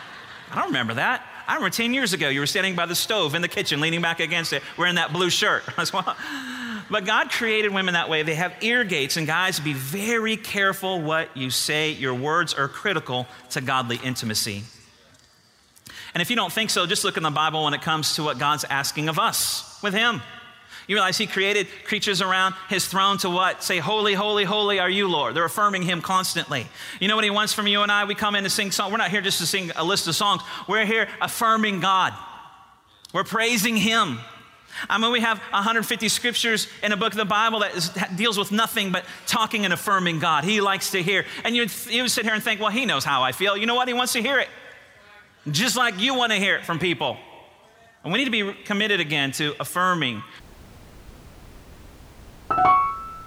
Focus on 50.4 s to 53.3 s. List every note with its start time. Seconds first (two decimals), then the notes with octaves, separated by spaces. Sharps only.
52.51 E6
52.58 F#5
52.65 C#6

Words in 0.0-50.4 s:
I don't remember that. I remember 10 years ago, you were standing by the stove in the kitchen, leaning back against it, wearing that blue shirt. but God created women that way. They have ear gates, and guys, be very careful what you say. Your words are critical to godly intimacy. And if you don't think so, just look in the Bible when it comes to what God's asking of us with Him. You realize He created creatures around His throne to what? Say, Holy, holy, holy are you, Lord. They're affirming Him constantly. You know what He wants from you and I? We come in to sing songs. We're not here just to sing a list of songs, we're here affirming God. We're praising Him. I mean, we have 150 scriptures in a book of the Bible that, is, deals with nothing but talking and affirming God. He likes to hear. And you would sit here and think, well, he knows how I feel. You know what? He wants to hear it just like you want to hear it from people. And we need to be committed again to affirming